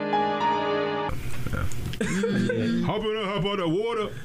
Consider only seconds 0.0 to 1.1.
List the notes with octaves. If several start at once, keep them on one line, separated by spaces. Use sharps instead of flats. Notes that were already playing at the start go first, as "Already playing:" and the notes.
Already playing: D#3 G#3 D4 G#4 D5
G#5
A#5